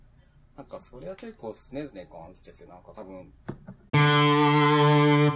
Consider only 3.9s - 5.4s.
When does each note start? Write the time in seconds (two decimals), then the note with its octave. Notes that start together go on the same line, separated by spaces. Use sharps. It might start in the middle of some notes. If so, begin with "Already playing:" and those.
3.94 D3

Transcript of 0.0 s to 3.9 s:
なんかそれは結構常々感じてて、なんか多分、